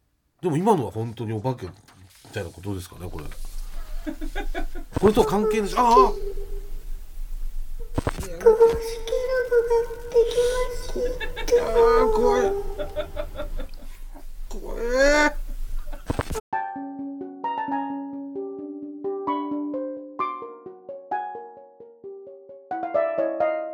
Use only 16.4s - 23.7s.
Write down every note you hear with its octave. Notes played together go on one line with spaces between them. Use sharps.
F#4 G5 A5
C#4
C#4
F#4
B4 A#5
A5
C#4 G#5 A#5
C#4
C#4
G4
D4
D4
G4
D4 B5 C#6
D4
C5
C5
F#4 C6 D6
A#4
F#4
C#5
F#4 F#5 G#5
A#4
C#5
A#4
G4
C#5
C#5
E4 F#5
F5
C#5 D5 E5
E4 C#5 D#5
C#5 D#5 F5